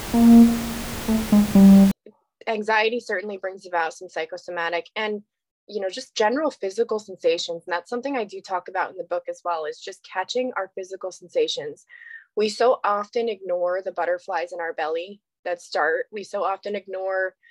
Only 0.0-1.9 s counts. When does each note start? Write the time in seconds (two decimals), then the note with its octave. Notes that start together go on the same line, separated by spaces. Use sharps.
0.14 A#3
1.08 A3
1.32 G#3
1.55 G3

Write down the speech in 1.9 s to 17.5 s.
anxiety certainly brings about some psychosomatic and you know just general physical sensations and that's something i do talk about in the book as well is just catching our physical sensations we so often ignore the butterflies in our belly that start we so often ignore